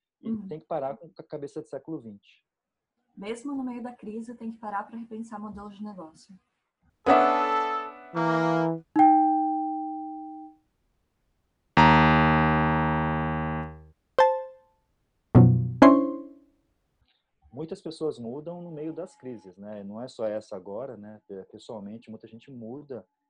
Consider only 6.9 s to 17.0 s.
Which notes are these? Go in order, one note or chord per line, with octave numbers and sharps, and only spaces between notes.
B3 C#4 D4 A4 E5 F#5 D#6
E3 A#3
D#4 G5
D#2 A#5
C5 A5
F#2 B2 D#3 F3 F#3
C#4 D4 E4 C5 C6 C#6